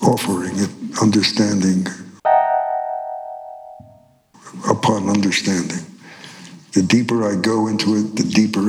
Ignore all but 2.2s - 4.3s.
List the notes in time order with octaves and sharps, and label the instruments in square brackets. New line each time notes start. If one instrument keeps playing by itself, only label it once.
[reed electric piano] D#5 E5 F#5 G5 A5 A#5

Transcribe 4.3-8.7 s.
upon understanding. The deeper I go into it, the deeper